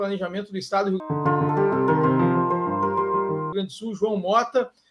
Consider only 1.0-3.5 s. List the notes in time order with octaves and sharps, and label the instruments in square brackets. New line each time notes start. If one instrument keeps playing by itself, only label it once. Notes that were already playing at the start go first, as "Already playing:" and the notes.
Already playing: [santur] D#4 C5
[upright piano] D3
[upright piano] D3 [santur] F4
[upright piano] D3
[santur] A4
[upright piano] G3 [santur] G4
[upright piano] C3 [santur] A4
[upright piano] D#3 [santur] A#4
[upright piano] C3 [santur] C5
[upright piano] F3
F3
[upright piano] F3 [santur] C5
[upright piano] G2
[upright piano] G3 [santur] A#4
[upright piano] G3 [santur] C5
[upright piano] G3
D#3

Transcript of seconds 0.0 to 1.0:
Planejamento do Estado do Rio